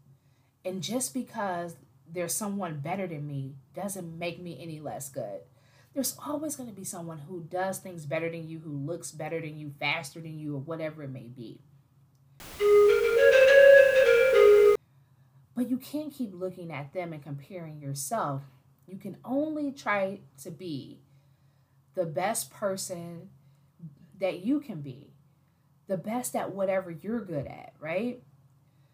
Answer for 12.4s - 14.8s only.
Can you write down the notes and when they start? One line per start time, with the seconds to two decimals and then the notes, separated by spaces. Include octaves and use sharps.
12.60 G#4
12.88 A#4
13.03 A#4
13.17 C#5
13.31 C5
13.47 C#5
13.76 C5
13.94 C5
14.05 A#4
14.34 G#4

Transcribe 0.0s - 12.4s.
And just because there's someone better than me doesn't make me any less good. There's always going to be someone who does things better than you, who looks better than you, faster than you, or whatever it may be.